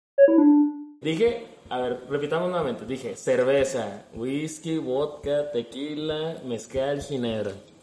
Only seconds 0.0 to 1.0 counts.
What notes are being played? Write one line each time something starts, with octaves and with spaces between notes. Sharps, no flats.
C#5
E4
D4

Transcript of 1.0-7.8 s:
Dije, a ver, repitamos nuevamente. Dije cerveza, whisky, vodka, tequila, mezcal, ginebra.